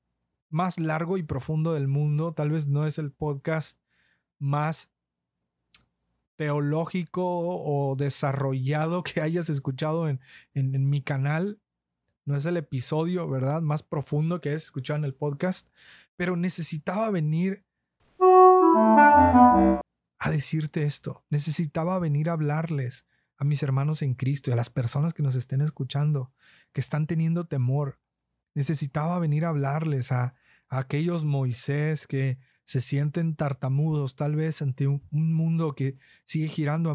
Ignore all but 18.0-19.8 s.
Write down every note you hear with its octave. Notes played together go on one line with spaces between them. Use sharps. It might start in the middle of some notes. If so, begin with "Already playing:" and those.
F#4
E4
A3
D4
F2
B3
C2